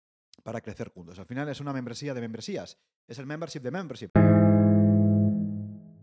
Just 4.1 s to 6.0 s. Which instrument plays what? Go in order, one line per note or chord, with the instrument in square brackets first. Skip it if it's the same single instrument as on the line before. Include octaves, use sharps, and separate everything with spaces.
[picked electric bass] G#2 E3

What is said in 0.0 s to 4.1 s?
para crecer juntos. Al final es una membresía de membresías. Es el membership de membership.